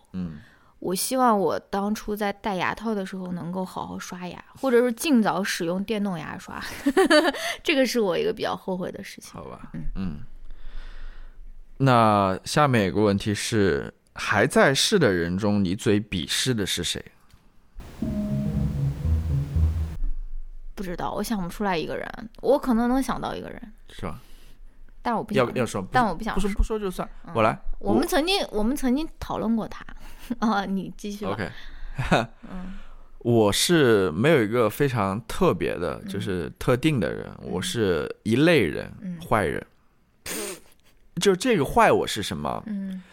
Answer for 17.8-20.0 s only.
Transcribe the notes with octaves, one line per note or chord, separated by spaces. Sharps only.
C#2 G#3
C#3
D#3
C#2 E3
C#3
D#2
C#3
D#2